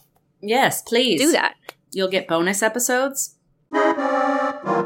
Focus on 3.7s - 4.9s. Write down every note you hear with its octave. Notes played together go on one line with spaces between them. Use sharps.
C#4 D#4 E4 G#4 D#5 B5
C4 C#4 D5
D#3 E3 F#3 G3 A#3 F4